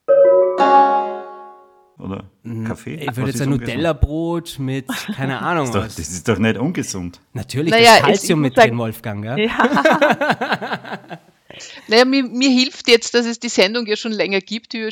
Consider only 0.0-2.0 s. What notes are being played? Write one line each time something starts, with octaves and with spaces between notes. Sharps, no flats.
A#4 C#5
F#4
G#4
G#3 C#4 F#4 G#4